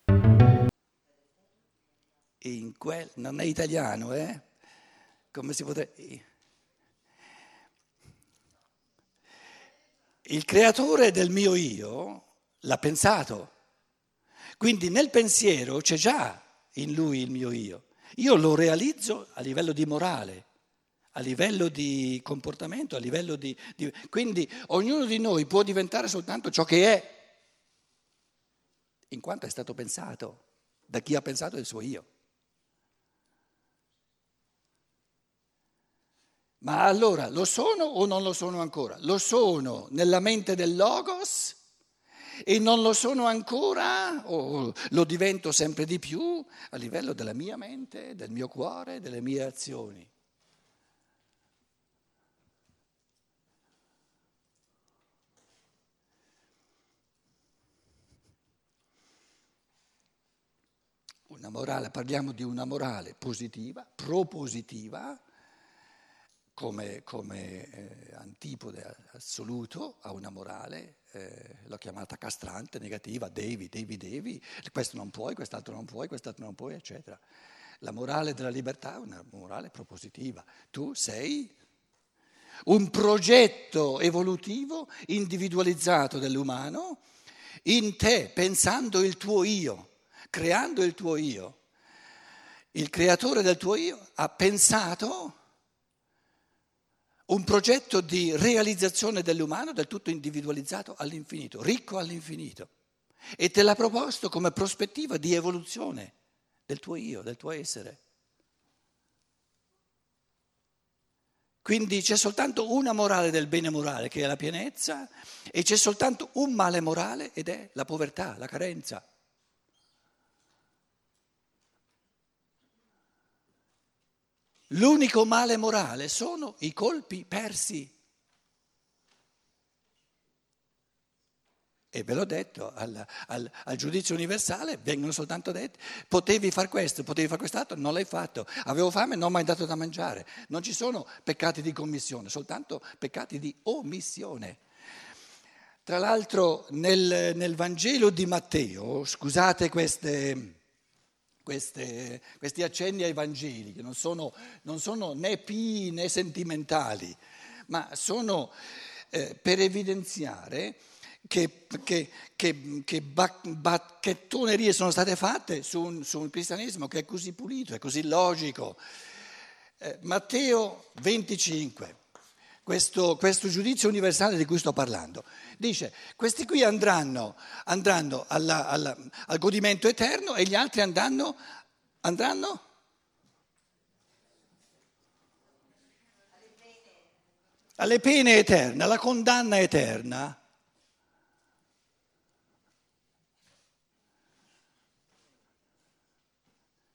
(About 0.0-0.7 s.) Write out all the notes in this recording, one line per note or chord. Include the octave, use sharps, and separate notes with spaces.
G2
A2
B2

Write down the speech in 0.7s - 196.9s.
In quel, non è italiano, eh? Come si potrebbe... Il creatore del mio io l'ha pensato. Quindi nel pensiero c'è già in lui il mio io. Io lo realizzo a livello di morale, a livello di comportamento, a livello di, di... Quindi ognuno di noi può diventare soltanto ciò che è, in quanto è stato pensato da chi ha pensato del suo io. Ma allora lo sono o non lo sono ancora? Lo sono nella mente del Logos e non lo sono ancora o lo divento sempre di più a livello della mia mente, del mio cuore, delle mie azioni. Una morale, parliamo di una morale positiva, propositiva, come, come eh, antipode assoluto a una morale, eh, l'ho chiamata castrante, negativa, devi, devi, devi, questo non puoi, quest'altro non puoi, quest'altro non puoi, eccetera. La morale della libertà è una morale propositiva. Tu sei un progetto evolutivo individualizzato dell'umano in te, pensando il tuo io, creando il tuo io. Il creatore del tuo io ha pensato un progetto di realizzazione dell'umano del tutto individualizzato all'infinito, ricco all'infinito. E te l'ha proposto come prospettiva di evoluzione del tuo io, del tuo essere. Quindi c'è soltanto una morale del bene morale che è la pienezza e c'è soltanto un male morale ed è la povertà, la carenza. L'unico male morale sono i colpi persi. E ve l'ho detto, al, al, al, giudizio universale vengono soltanto detti, potevi fare questo, potevi fare quest'altro, non l'hai fatto, avevo fame, non mi hai dato da mangiare. Non ci sono peccati di commissione, soltanto peccati di omissione. Tra l'altro nel, nel Vangelo di Matteo, scusate queste queste, questi accenni ai Vangeli, che non sono, non sono né pii né sentimentali, ma sono eh, per evidenziare che, che, che, che bacchettonerie sono state fatte su un, su un cristianesimo che è così pulito, è così logico. Eh, Matteo 25, questo, questo, giudizio universale di cui sto parlando, dice questi qui andranno, andranno alla, alla, al godimento eterno e gli altri andranno, andranno alle pene eterne, alla condanna eterna.